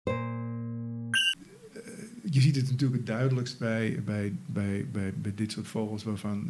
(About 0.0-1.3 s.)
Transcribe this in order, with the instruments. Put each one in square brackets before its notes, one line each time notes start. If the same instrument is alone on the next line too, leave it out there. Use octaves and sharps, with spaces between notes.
[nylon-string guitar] A#2 C5
[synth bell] G6 F7 F#7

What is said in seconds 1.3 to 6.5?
je ziet het natuurlijk het duidelijkst bij, bij, bij, bij, bij dit soort vogels waarvan